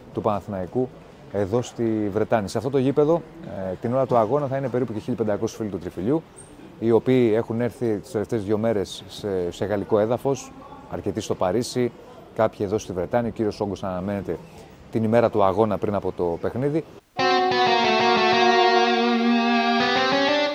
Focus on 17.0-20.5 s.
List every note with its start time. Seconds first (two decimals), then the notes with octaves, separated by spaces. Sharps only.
17.19 C4 F#4
17.51 B3
17.67 A#3
17.84 A3 F#4
18.01 A#3
18.17 A3
18.33 A#3
19.15 G4
19.80 B3
19.96 C4
20.13 C#4
20.29 D4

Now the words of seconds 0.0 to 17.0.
του Παναθηναϊκού εδώ στη Βρετάνη. Σε αυτό το γήπεδο, ε, την ώρα του αγώνα θα είναι περίπου και 1500 φίλοι του Τριφυλιού, οι οποίοι έχουν έρθει τις τελευταίες δύο μέρες σε, σε γαλλικό έδαφος, αρκετοί στο Παρίσι, κάποιοι εδώ στη Βρετάνη. Ο κύριος Όγκος αναμένεται την ημέρα του αγώνα πριν από το παιχνίδι.